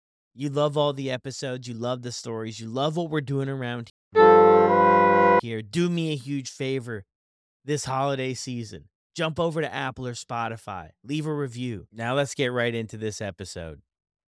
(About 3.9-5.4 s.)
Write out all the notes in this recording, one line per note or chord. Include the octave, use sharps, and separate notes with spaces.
G2 F3 A4
B4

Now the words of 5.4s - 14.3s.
here, do me a huge favor this holiday season jump over to Apple or Spotify, leave a review. Now let's get right into this episode.